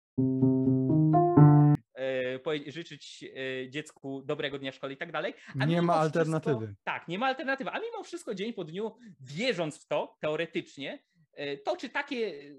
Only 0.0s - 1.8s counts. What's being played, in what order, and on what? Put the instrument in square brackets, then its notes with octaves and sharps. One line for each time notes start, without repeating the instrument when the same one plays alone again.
[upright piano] C3
C3
C3
D#3
F4
D3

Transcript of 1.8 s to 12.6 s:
e, życzyć dziecku dobrego dnia szkoły i tak dalej. nie ma alternatywy. Wszystko, tak, nie ma alternatywy. A mimo wszystko dzień po dniu, wierząc w to teoretycznie, E, toczy takie